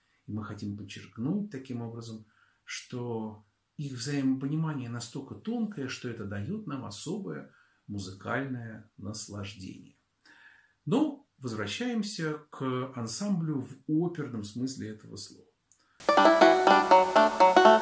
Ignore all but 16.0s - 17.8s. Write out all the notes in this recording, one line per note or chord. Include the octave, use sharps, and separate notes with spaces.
D5
G3 D4
E4
E3 F#4
G3 D4
F#3
A3 D4
F#3
F#4
A3